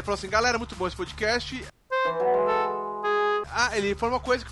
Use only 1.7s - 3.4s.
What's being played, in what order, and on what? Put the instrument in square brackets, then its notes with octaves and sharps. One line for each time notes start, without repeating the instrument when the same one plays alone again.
[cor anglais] C5
[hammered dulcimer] E3
F#3
G#3
[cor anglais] A4
G#4